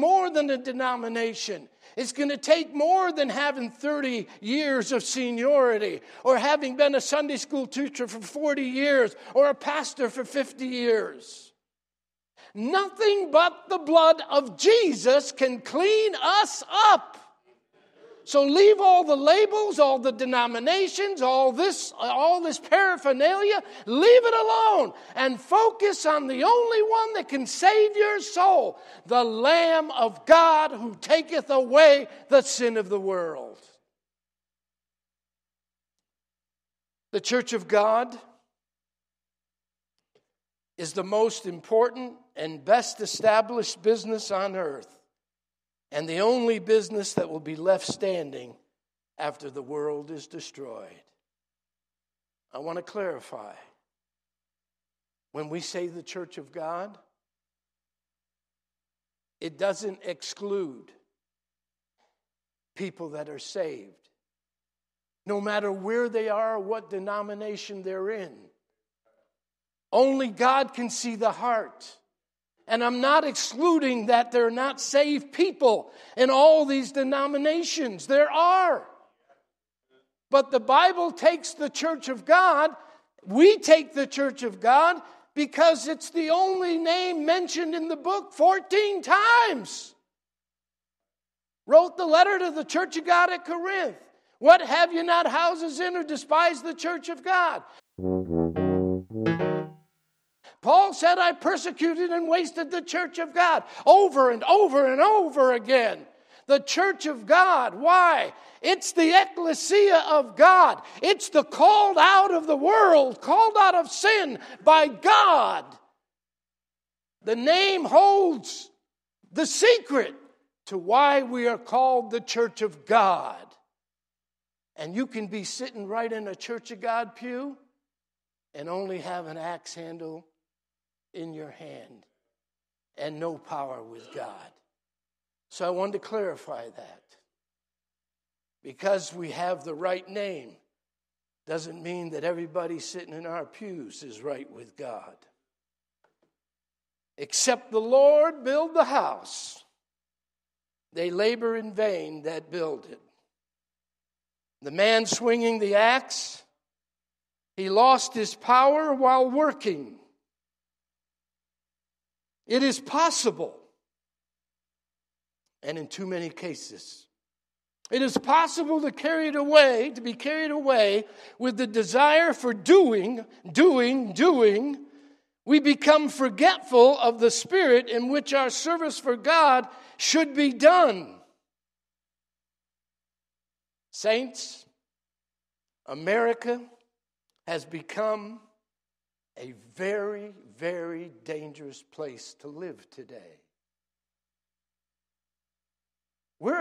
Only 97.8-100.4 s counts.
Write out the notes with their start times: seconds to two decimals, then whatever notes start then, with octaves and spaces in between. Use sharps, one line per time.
97.99 F#2
98.27 E2
98.56 F#2 D#3
99.12 A2
99.26 E3
99.39 D#3 F#3